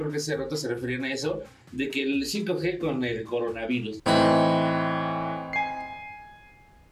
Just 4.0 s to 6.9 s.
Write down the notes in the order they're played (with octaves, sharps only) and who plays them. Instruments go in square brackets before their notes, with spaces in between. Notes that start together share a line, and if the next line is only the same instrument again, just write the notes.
[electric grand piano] A2 E3 [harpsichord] C4 D#4 B5
[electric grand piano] G#5 C7